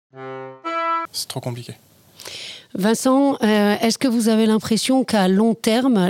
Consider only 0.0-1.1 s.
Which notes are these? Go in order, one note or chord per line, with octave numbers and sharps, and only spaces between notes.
C3
E4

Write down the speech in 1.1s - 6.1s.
C'est trop compliqué. Vincent, est-ce que vous avez l'impression qu'à long terme,